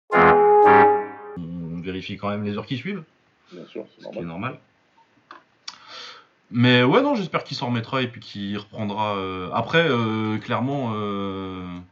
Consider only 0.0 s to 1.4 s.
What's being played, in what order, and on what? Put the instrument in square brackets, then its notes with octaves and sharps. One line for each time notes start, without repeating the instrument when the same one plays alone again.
[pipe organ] E2 E3 G#3 C4 F4 [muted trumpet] G#4
[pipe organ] G#2 G3 C#4 G4